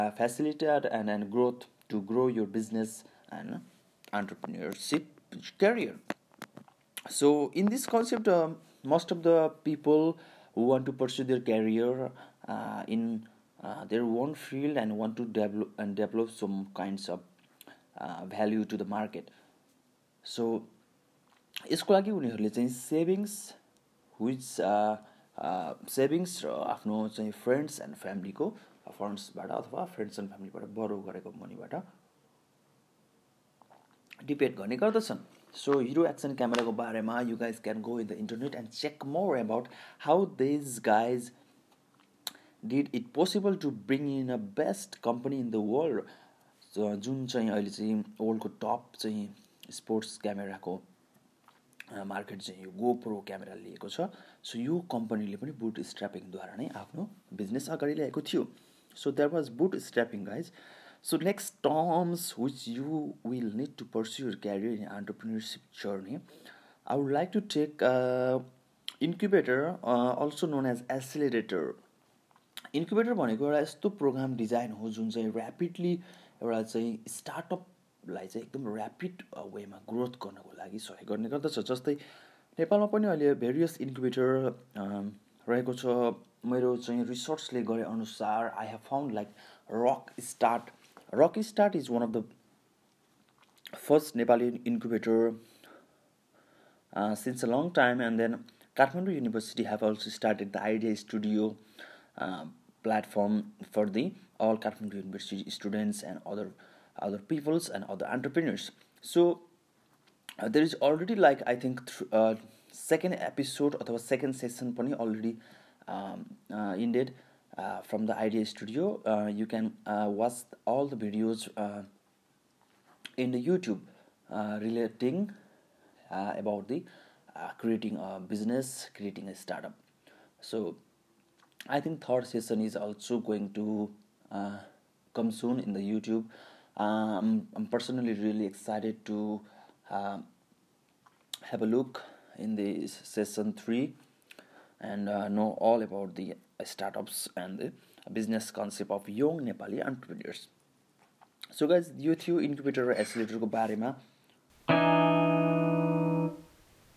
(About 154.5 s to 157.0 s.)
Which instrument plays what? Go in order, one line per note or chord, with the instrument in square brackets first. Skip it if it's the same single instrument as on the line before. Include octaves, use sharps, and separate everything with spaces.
[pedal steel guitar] E3 D4 D#4 G#5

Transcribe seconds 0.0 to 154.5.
facilitated and and growth to grow your business and entrepreneurship career so in this concept most of the people who want to pursue their career uh, in uh, their own field and want to develop and develop some kinds of uh, value to the market so यसको लागि उनीहरूले चाहिँ savings which savings र आफ्नो चाहिँ friends and फ्यामिलीको फन्ड्सबाट अथवा friends and फ्यामिलीबाट बरो गरेको मनीबाट डिपेन्ड गर्ने गर्दछन् So hero action camera ko barema, you guys can go in the internet and check more about how these guys did it possible to bring in a best company in the world. So Jun chahi aile chahi, world ko top chahi sports camera ko market chahi, चाहिँ यो camera camera लिएको chha so यो company पनि बुट स्ट्रापिङद्वारा नै आफ्नो business business ल्याएको थियो thiyo so there was bootstrapping guys so next terms which you will need to pursue your career in entrepreneurship journey I would like to take incubator also known as accelerator incubator भनेको एउटा यस्तो programme design हो जुन चाहिँ rapidly एउटा चाहिँ स्टार्टअपलाई चाहिँ एकदम ऱ्यापिड वेमा ग्रोथ गर्नको लागि सहयोग गर्ने गर्दछ जस्तै नेपालमा पनि अहिले भेरियस इन्क्युबेटर um, रहेको छ मेरो चाहिँ रिसर्चले गरे अनुसार I have found like rock start Rocky Start is one of the first Nepali incubator uh, since a long time, and then Kathmandu University have also started the Idea Studio uh, platform for the all Kathmandu University students and other peoples and other entrepreneurs. So uh, there is already, like, I think second episode or second session already um, ended. Uh, from the idea studio uh, you can uh, watch all the videos uh, in the youtube relating about the creating a business creating a startup so i think third session is also going to come soon in the youtube um, i'm personally really excited to have a look in the session 3 and uh, know all about the startups and business concept of young Nepali entrepreneurs so guys यो थियो incubator र एसिलेटरको बारेमा